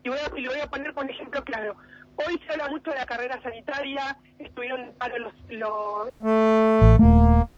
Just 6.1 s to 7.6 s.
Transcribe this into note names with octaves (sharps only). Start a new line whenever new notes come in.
A3
A1
D#1 A3 A#3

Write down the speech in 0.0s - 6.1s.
Y, voy a, y lo voy a poner con ejemplo claro. Hoy se habla mucho de la carrera sanitaria, estuvieron en paro, los, los